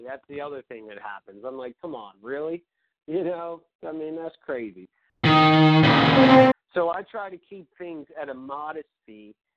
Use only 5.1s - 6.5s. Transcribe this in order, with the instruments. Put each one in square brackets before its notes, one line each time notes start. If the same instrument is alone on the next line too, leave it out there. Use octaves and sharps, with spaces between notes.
[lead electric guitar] D#3
A#2 C#3
[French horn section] C4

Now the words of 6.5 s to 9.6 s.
So I try to keep things at a modest fee